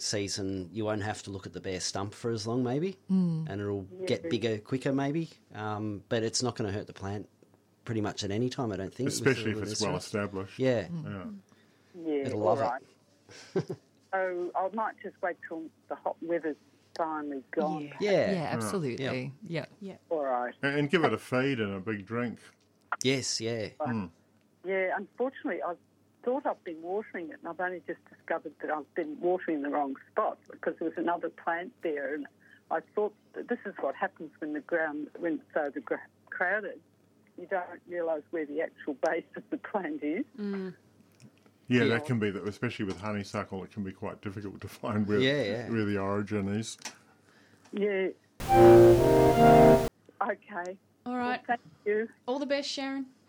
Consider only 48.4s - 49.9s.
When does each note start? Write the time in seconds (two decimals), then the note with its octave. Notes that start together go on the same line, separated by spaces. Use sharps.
48.50 A#2 F3 C4 G5
48.91 C3 D#3 A#3
49.33 C3 D#3 A#3 F5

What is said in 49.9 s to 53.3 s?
Okay. All right. Well, thank you. All the best, Sharon.